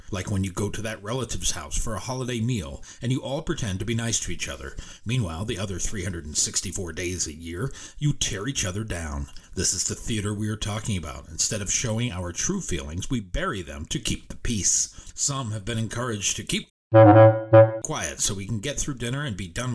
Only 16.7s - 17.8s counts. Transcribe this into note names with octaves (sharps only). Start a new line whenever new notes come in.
A2
G#2
A2
A2